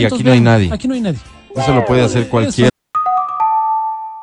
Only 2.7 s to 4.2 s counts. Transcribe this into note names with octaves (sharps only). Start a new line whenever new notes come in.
D#6
F#5
D6
D6
A5